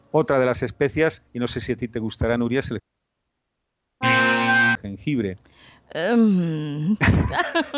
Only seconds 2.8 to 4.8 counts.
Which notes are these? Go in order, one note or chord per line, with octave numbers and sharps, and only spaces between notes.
A#2 C4
G5